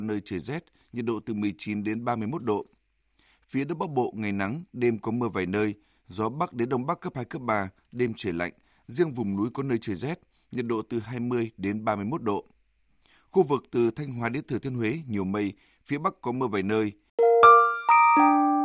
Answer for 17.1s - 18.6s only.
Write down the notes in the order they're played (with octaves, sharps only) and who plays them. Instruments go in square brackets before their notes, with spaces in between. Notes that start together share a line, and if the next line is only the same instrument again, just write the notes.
[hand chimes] A#4 F5
[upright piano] D6 [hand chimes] F6
[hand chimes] A#5 D#6 D7
D4 G5